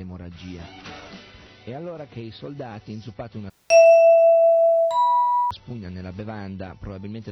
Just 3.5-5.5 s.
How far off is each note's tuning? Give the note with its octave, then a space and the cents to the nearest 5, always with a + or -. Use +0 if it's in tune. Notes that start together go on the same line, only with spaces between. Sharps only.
E5 +15
B5 -20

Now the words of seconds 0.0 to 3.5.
emorragia. E allora che i soldati, inzuppati una